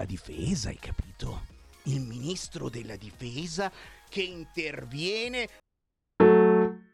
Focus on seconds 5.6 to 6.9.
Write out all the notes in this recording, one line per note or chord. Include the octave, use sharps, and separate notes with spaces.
F#3 A3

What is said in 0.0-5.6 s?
difesa, hai capito? Il ministro della difesa che interviene